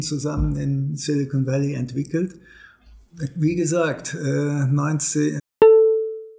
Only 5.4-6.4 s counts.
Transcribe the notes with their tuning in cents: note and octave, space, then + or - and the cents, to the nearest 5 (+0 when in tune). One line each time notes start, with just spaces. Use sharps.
A4 +5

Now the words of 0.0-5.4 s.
zusammen in Silicon Valley entwickelt. Wie gesagt, 19,